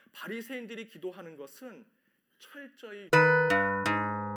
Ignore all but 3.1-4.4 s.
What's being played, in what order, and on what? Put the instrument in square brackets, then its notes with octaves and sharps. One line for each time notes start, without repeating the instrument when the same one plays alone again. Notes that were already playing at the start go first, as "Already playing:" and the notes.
[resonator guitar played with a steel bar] D#3 B4
G2
G#2